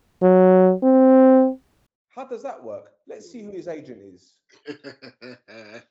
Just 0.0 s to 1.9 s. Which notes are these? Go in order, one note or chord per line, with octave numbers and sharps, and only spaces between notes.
F#3
C4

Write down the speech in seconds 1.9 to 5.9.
How does that work? Let's see who his agent is.